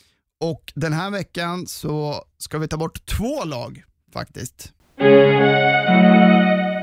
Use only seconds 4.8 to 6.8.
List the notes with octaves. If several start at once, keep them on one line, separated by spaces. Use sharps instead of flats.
C#3 G#3 C#4 G#4
D#5 F#5
F#3 A3 E4 D#5 F#5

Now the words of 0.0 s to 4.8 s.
Och den här veckan så ska vi ta bort två lag faktiskt.